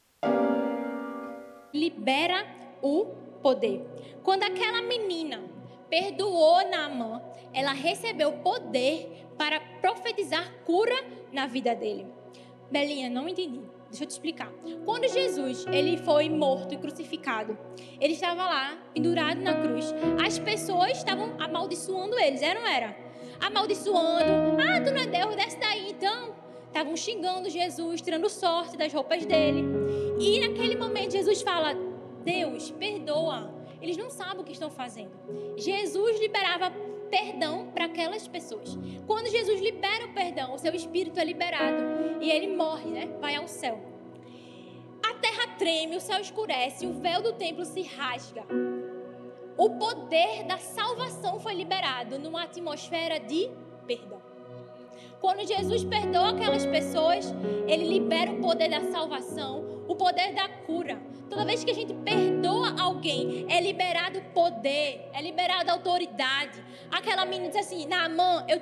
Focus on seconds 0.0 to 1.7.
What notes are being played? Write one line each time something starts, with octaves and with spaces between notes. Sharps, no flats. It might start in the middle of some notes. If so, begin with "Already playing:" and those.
A#3 B3 C#4 G4 D5 F5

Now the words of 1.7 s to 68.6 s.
libera o poder. Quando aquela menina perdoou Naamã, ela recebeu poder para profetizar cura na vida dele. Belinha, não entendi. Deixa eu te explicar. Quando Jesus ele foi morto e crucificado, ele estava lá, pendurado na cruz. As pessoas estavam amaldiçoando eles, era ou não era? Amaldiçoando. Ah, tu não é Deus, desce daí então. Estavam xingando Jesus, tirando sorte das roupas dele. E naquele momento Jesus fala: Deus, perdoa. Eles não sabem o que estão fazendo. Jesus liberava perdão para aquelas pessoas. Quando Jesus libera o perdão, o seu espírito é liberado e ele morre, né? Vai ao céu. A terra treme, o céu escurece, o véu do templo se rasga. O poder da salvação foi liberado numa atmosfera de perdão. Quando Jesus perdoa aquelas pessoas, ele libera o poder da salvação, o poder da cura. Toda vez que a gente perdoa alguém, é liberado poder, é liberada autoridade. Aquela menina disse assim: Naamã, eu